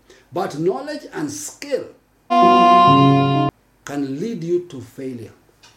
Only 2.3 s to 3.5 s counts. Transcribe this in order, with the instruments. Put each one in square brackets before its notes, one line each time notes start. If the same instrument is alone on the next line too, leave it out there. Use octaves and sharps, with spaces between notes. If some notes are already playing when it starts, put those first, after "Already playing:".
Already playing: [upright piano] B3 [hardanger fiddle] F4
[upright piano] F#3
C#3
D#4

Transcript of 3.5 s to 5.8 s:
can lead you to failure